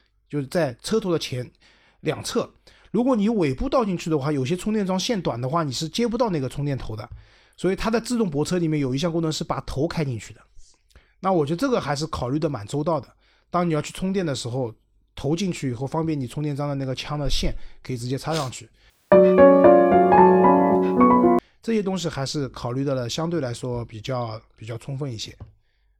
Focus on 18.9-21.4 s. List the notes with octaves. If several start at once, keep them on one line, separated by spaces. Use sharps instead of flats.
F#3 D5
C#4 C#5
F4 D5
F#3 F5
G#5
F#3 A5
C#4 B5
F#3
B3 C#6
B5
F4